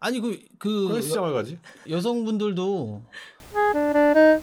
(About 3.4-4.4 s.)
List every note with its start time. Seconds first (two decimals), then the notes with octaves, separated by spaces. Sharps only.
3.54 G#4
3.74 D4
3.94 D4
4.15 D#4